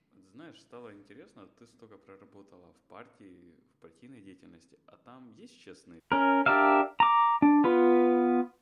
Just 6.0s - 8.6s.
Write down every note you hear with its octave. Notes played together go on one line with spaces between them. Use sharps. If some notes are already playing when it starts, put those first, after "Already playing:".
C#4 A#4
D4 G4 A#4 E5 F5
A#5 D6
D4
B3 F4 B4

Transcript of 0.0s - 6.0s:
Знаешь, стало интересно, ты столько проработала в партии, в партийной деятельности, а там есть честные